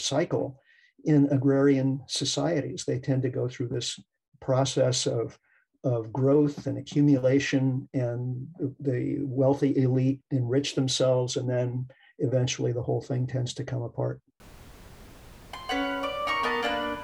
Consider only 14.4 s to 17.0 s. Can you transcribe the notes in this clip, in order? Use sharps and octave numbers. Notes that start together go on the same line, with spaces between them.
C6
C#4 B4 C#5 F#5
D5 D6
D#4 A#4 C#6
B3 A#4 D#5 A5
A#3 D4 A4 B4